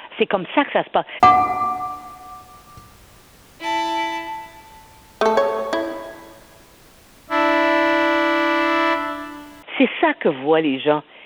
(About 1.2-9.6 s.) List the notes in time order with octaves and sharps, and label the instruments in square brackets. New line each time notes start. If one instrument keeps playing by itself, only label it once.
[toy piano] F#5 [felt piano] D6
[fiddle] E4 A5
[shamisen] A3 A4
C#5
E4
[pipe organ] D4 E4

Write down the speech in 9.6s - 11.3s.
C'est ça que voient les gens,